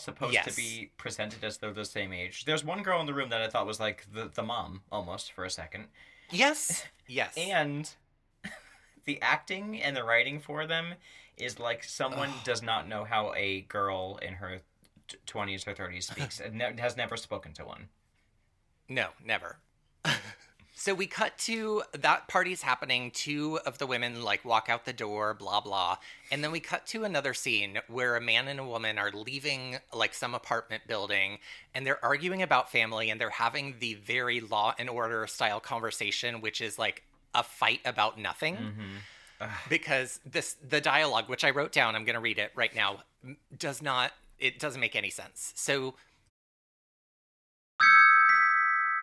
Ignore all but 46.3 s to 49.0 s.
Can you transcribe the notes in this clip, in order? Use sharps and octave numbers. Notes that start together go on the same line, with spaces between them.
D#6 E6 G6 G#6 B6 C#7
B6